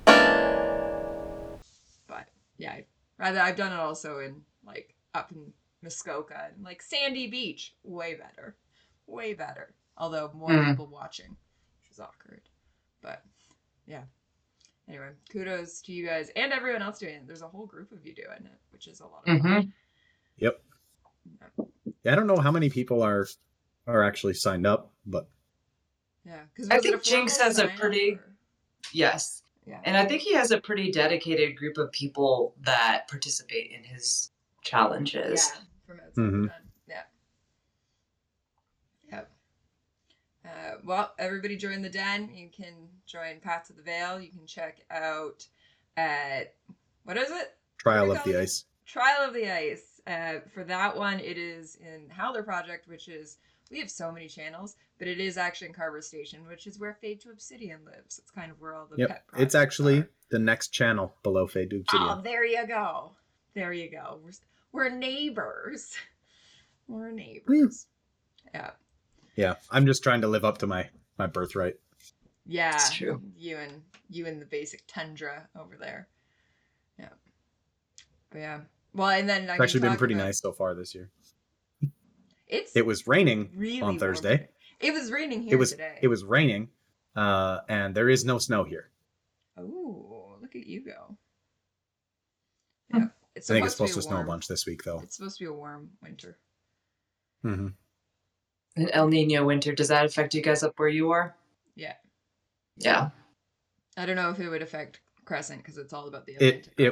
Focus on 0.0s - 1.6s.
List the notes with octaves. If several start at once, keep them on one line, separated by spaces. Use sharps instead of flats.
E3 G#3 A#3 C#4 D4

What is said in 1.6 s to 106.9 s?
But yeah, I, rather I've done it also in like up in Muskoka and like Sandy Beach. Way better, way better. Although more Mm. people watching, which is awkward. But yeah. Anyway, kudos to you guys and everyone else doing it. There's a whole group of you doing it, which is a lot of fun. hmm Yep. Yeah, I don't know how many people are are actually signed up, but Yeah, because I think Jinx has a pretty- Yes. yeah. And I think he has a pretty dedicated group of people that participate in his challenges. Yeah, from outside Mhm. the den. Yeah. Yep. Uh, well, everybody join the den. You can join Paths of the Veil. You can check out at what is it? Trial of the it? Ice. Trial of the Ice. Uh, for that one, it is in Howler Project, which is we have so many channels, but it is actually in Carver Station, which is where Fade to Obsidian lives. It's kind of where all the Yep, it's actually are. the next channel below Fade to Obsidian. Oh, there you go. There you go. We're, we're neighbors. We're neighbors. Yeah. Yeah, I'm just trying to live up to my my birthright. Yeah. It's true. You and you and the basic tundra over there. Yeah. But yeah. Well, and then I It's actually been pretty nice so far this year. It's It was raining really on Thursday. today. It was raining here It was today. it was raining, uh, and there is no snow here. Oh, look at you go. Hmm. Yeah. It's I think it's supposed supposed to snow a bunch this week, though. It's supposed to be a warm winter. hmm An El Nino winter, does that affect you guys up where you are? Yeah. Yeah. I don't know if it would affect Crescent because it's all about the Atlantic it-